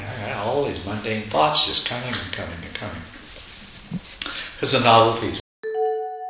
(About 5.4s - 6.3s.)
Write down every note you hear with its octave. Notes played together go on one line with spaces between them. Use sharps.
A4
F#5
F#5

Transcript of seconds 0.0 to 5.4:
All these mundane thoughts just coming and coming and coming. Because the novelties